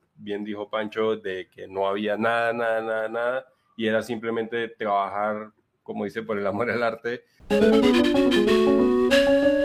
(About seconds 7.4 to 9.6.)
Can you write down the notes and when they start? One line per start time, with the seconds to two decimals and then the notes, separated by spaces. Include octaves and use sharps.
7.50 G#3 C#5
7.61 A3 B4
7.72 C#4 A4
7.82 B3 G#4
7.93 F4
7.99 D4
8.04 F4
8.14 C#4 F#4
8.26 B3
8.31 F4
8.36 G#3
8.47 A3 F#4
8.67 C#4
8.79 B3
9.10 C#4 C#5
9.27 C#4
9.43 D4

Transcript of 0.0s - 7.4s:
bien dijo Pancho, de que no había nada, nada, nada, nada, y era simplemente trabajar como dice, por el amor al arte,